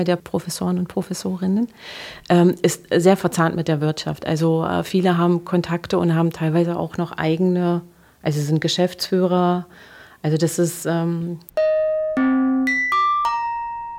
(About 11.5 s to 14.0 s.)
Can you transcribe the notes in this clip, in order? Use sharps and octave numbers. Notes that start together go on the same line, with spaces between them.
D#5
C4
B6
D6
A#5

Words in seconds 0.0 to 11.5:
der Professoren und Professorinnen ähm, ist sehr verzahnt mit der Wirtschaft. Also äh, viele haben Kontakte und haben teilweise auch noch eigene, also sind Geschäftsführer. Also das ist ähm,